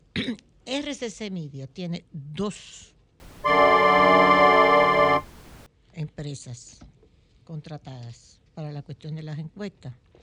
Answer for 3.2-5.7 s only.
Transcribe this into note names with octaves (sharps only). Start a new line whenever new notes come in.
F#2 D3 D5 C6